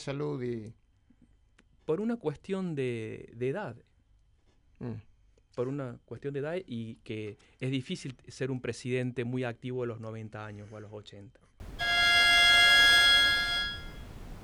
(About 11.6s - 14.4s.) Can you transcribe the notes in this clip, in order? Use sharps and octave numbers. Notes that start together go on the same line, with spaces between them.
F5 G#6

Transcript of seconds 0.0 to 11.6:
salud y. Por una cuestión de, edad. Mm. Por una cuestión de edad y que es difícil ser un presidente muy activo a los 90 años o a los 80.